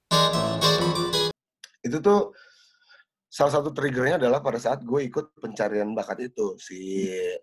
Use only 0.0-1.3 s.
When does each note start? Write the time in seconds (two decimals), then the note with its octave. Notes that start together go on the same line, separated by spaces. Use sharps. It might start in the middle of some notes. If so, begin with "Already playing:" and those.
0.11 G#3 D4 D#4 G#4 A#4
0.33 A1 E5
0.62 F#4 G#4 A#4 C5 D5 A5
0.78 F2 B5
0.95 D6
1.13 G#4 B4 G#5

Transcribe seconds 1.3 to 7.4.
Itu tuh salah satu triggernya adalah pada saat gue ikut pencarian bakat itu si